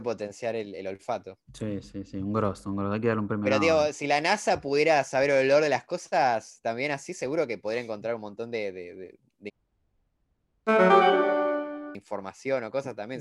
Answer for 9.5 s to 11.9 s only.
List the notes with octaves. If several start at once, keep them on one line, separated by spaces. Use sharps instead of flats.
A3
F#3
G4
F#4
D4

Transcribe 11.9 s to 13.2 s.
información o cosas también.